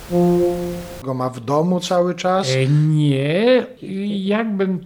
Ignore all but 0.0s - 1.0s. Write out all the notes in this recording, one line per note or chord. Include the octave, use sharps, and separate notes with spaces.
F3